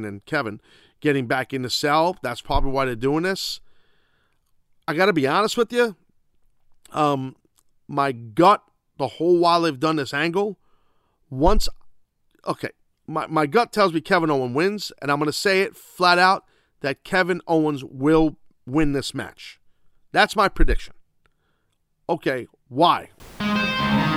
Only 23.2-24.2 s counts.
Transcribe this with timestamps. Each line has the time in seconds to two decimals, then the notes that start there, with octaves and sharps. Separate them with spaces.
23.41 G#3
23.56 C5
23.79 C#2
23.98 D#3